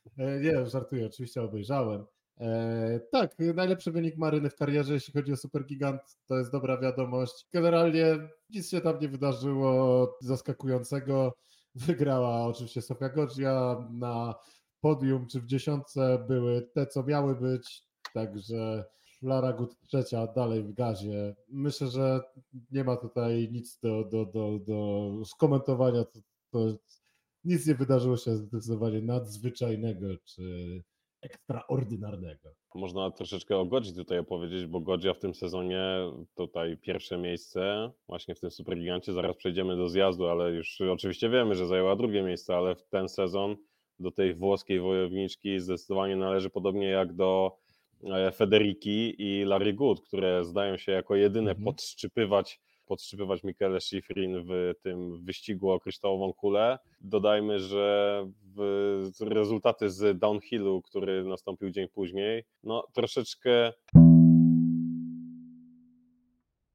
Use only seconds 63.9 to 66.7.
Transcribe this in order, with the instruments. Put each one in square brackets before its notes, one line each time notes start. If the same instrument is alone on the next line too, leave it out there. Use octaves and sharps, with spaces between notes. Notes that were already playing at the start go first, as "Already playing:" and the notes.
[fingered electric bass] E3 B3